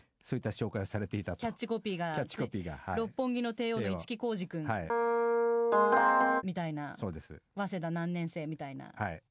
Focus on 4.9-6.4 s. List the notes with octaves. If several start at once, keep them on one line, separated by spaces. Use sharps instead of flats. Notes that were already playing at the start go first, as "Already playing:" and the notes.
Already playing: A#3
G#3
A#3 C4
C4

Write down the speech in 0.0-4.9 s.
そういった紹介をされていたと。キャッチコピーがキャッチコピーが、はい、六本木の帝王の市木浩二君はい。